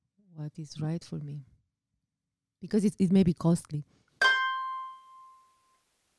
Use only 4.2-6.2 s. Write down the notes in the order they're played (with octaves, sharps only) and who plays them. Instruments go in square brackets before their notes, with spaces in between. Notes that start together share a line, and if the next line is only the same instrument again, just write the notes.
[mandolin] C6 G6